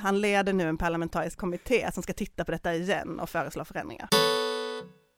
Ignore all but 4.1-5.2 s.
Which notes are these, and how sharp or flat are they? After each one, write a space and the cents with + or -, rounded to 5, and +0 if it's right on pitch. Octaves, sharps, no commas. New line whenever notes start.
B3 +0 A4 +0 C#5 +0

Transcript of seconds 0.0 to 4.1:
Han leder nu en parlamentarisk kommitté som ska titta på detta igen och föreslå förändringar.